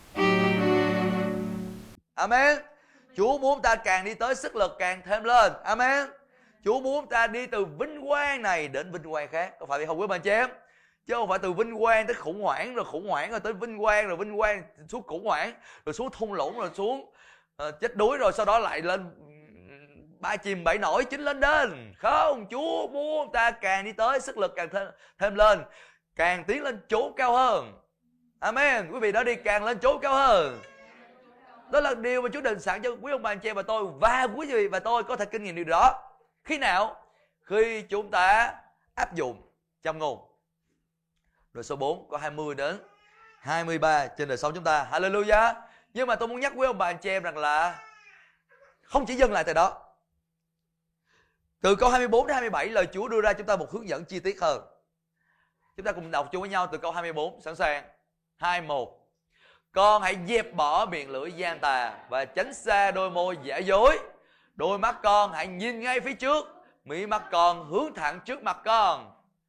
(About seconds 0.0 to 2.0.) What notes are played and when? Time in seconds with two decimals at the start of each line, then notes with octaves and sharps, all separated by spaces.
0.16 A2 F#3 D#4 G4
0.58 D4 F#4